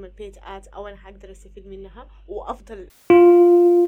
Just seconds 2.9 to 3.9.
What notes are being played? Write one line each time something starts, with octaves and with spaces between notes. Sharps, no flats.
F4